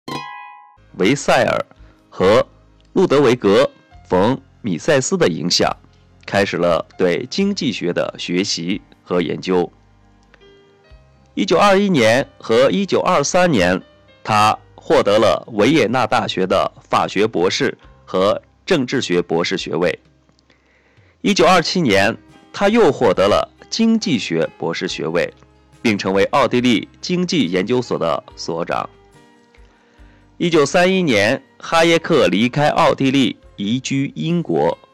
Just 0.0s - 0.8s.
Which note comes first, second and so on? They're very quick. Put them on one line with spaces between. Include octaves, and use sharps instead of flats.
C6 B5 G#5